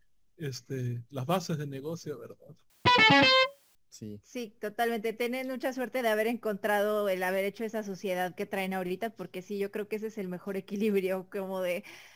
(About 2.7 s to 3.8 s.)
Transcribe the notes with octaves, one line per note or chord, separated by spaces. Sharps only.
B4
A4
C#4
C5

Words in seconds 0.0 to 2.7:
este, las bases de negocio, ¿verdad?